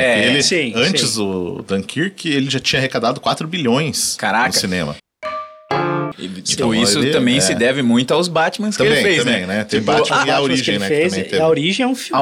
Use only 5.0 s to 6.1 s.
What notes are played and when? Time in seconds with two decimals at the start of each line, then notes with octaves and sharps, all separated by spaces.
5.23 D#5 D6
5.71 D3 F3 E4 G#4